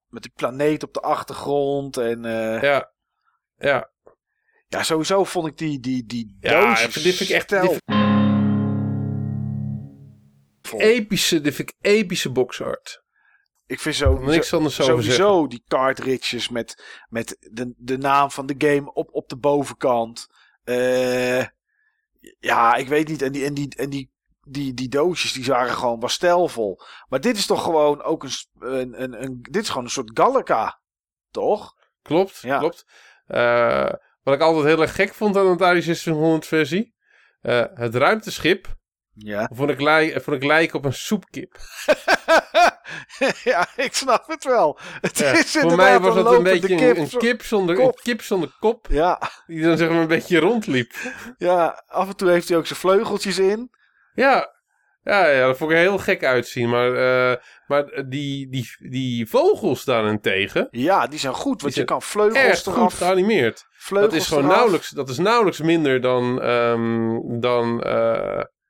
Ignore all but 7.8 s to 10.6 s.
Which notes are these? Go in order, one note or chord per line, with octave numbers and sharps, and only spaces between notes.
C#2 G#2 G#3 C#4 C5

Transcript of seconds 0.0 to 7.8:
Met die planeet op de achtergrond en... eh, Ja, ja. Ja, sowieso vond ik die, die, die Ja, dit vind ik echt dit vind ik